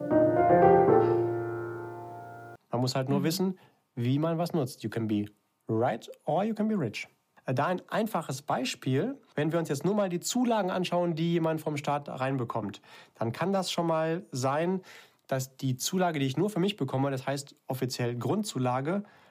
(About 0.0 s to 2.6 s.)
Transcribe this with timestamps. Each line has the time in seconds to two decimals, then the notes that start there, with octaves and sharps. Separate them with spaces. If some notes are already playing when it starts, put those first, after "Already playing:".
Already playing: F3 D4
0.11 A#2 D#4
0.36 F4
0.50 F3
0.62 G4
0.88 A#2 A4